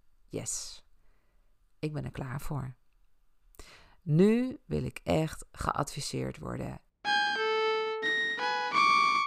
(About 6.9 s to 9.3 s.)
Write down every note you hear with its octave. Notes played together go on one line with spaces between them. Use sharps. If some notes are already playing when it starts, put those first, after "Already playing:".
G#5 G6
A4
A#6
B4 G#5
C#6 D6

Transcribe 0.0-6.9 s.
Yes, ik ben er klaar voor. Nu wil ik echt geadviseerd worden.